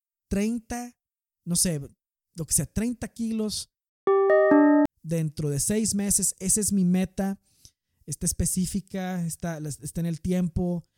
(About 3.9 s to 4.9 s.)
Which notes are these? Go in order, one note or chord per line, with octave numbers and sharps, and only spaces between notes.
G4
D#5
D4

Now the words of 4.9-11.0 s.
dentro de seis meses, esa es mi meta, está específica, está, está en el tiempo,